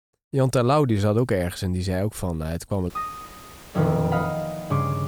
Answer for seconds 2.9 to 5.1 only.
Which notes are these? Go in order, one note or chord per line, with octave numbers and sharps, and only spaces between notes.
D#6 A#6
E1 F2 A#2 D#3 E3 E4
D#5 F5 F#5 B5
G2 C#3 C#4 C6 D6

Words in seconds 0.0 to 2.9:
Jan Terlouw die zat ook ergens en die zei ook van, nou, het kwam wel